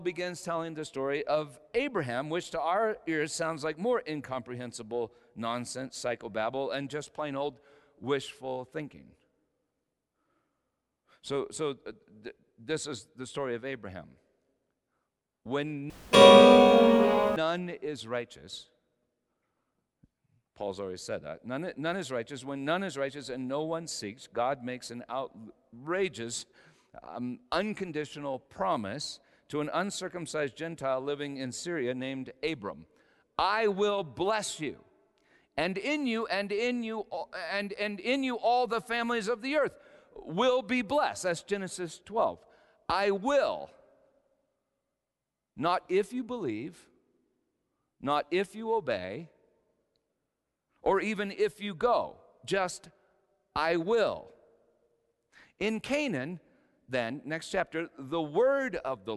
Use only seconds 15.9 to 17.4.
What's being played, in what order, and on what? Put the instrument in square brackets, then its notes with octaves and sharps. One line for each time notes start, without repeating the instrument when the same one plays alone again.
[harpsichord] G#2 G3 C#4 G4 A#4 [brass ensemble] B3
[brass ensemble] A#3
G#3